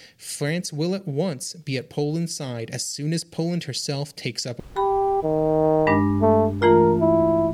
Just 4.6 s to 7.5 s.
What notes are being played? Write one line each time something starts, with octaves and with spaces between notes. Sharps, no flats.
G4 B5
D#3
G2 G#3 D4
A3
E3 A3 F4 A#4
E4